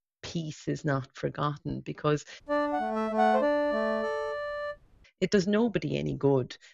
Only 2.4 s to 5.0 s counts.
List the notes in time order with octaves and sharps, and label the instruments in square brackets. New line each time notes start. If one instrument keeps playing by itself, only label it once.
[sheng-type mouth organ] D4 D5
F#5
A3
E5
A3
F#5
C5
D4 D5
A3
A4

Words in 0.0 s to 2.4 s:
piece is not forgotten because